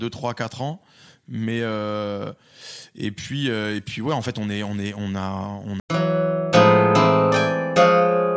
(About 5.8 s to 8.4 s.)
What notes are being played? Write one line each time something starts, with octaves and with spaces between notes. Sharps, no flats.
E3 F#3
A2 F3 G#3 B3 D#4
E3 C4 D#4 E4
D5 G5 G#5
F3 G#3 C#5 D#5 F5 F#5